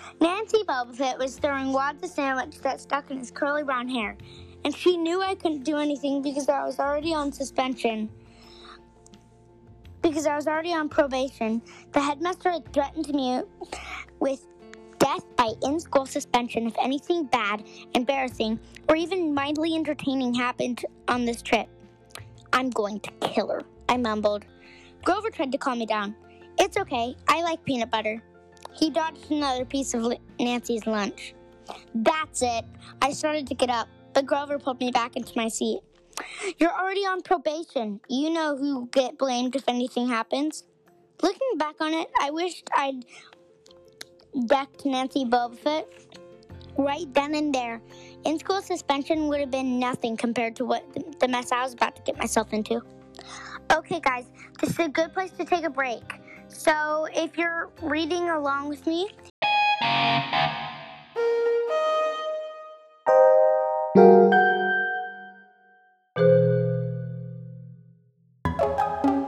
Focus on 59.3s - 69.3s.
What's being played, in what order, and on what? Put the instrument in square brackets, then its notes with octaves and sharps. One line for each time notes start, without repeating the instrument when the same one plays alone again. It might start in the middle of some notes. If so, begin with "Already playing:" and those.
[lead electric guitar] G#5
C#3 A#3
D2
[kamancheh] A#4
D#5
[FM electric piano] C5 D#5 G5 A#5
G3 F#4 G#4 A#4 F5 G5
F#5 G6
[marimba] B2 E3 G#4 C5 F#6
[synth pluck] E2 B5 G#6
G#4 C#5 E5
G5 G#5 D#6
C#4 G4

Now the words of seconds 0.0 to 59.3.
Nancy Bobofit was throwing wads of sandwich that stuck in his curly brown hair, and she knew I couldn't do anything because I was already on suspension because I was already on probation. The headmaster had threatened me with death by in school suspension if anything bad, embarrassing, or even mildly entertaining happened on this trip. I'm going to kill her, I mumbled. Grover tried to calm me down. It's okay, I like peanut butter. He dodged another piece of Nancy's lunch. That's it. I started to get up, but Grover pulled me back into my seat. You're already on probation. You know who get blamed if anything happens. Looking back on it, I wished I'd decked Nancy Bobofit right then and there. In school suspension would have been nothing compared to what the mess I was about to get myself into. Okay, guys, this is a good place to take a break. So, if you're reading along with me,